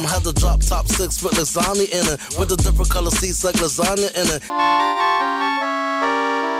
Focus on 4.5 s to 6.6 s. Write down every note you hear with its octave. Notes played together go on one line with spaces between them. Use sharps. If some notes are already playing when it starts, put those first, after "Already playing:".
Already playing: D4 F4
A5 C#6
G4 A#5 D6
A5 C#6
C#4 G5 A#5
A5 C#6
C#4 C#5 E5
G4 A#4 D5
E4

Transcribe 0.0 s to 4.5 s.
Had the drop top six with lasagna in it. With the different color seats like lasagna in it.